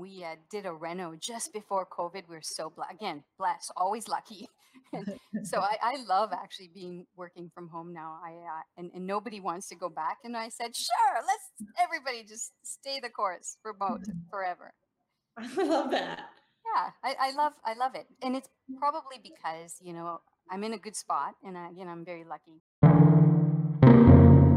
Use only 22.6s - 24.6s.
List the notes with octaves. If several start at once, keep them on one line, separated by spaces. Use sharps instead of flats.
D3 E3
C3 A#3
F2 C#3 A#3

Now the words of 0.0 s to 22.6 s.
We uh, did a reno just before COVID. We are so bla- again blessed, always lucky. and so I, I love actually being working from home now. I uh, and, and nobody wants to go back. And I said, sure, let's everybody just stay the course remote forever. I love that. Yeah, I, I love I love it, and it's probably because you know I'm in a good spot, and I, you know I'm very lucky.